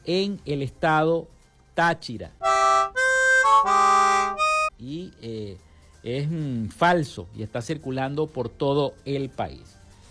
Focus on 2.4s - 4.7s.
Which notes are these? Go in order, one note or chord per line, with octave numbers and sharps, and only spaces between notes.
G4 E5
C5
A4 C#5
G#3 G4
D#5